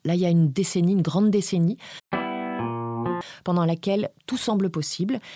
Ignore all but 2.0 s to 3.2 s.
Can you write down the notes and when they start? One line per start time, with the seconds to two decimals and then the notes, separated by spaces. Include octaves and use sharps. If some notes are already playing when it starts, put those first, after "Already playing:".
2.13 G3 B3 E4
2.59 A#2
3.06 F3